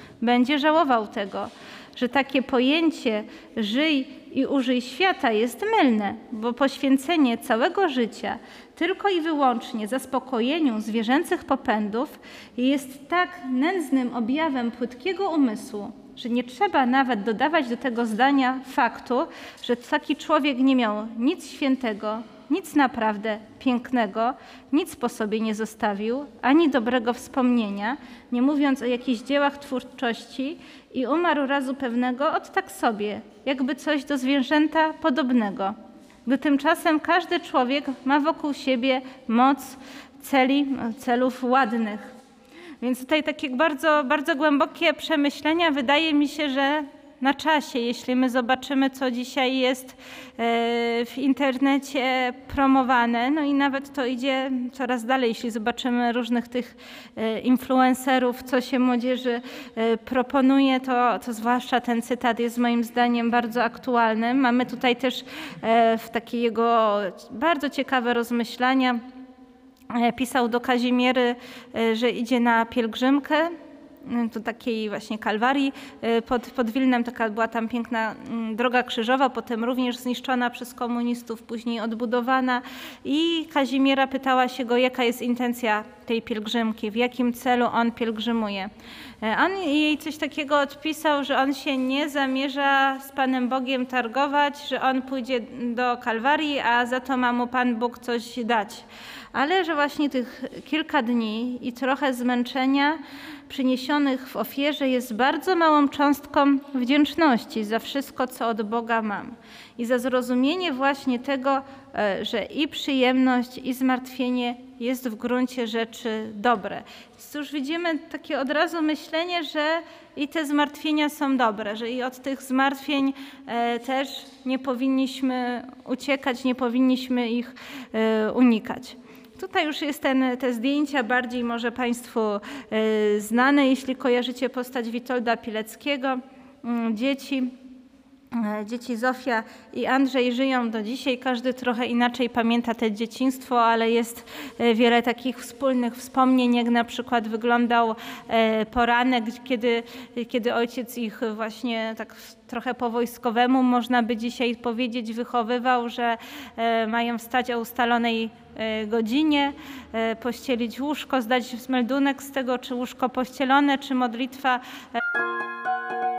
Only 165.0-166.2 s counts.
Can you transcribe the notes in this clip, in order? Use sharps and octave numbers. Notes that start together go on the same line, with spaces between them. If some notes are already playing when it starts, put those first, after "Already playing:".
Already playing: F5
A#3 F4 G#5
G#5
F#5
A#3 F4 G#5
F#5